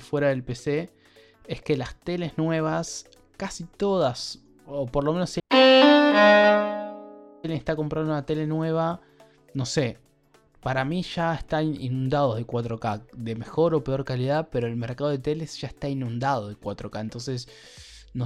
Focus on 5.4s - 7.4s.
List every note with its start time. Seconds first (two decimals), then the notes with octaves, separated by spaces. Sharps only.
5.51 C4
5.82 D4
6.13 G#3